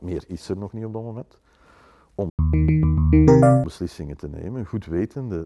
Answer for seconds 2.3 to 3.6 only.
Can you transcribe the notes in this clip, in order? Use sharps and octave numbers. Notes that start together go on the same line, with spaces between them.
D#2
D#3
D#3
D#2
D#2
D#3
C3 G4 A#4
D5 F5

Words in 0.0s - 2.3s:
meer is er nog niet op dat moment, om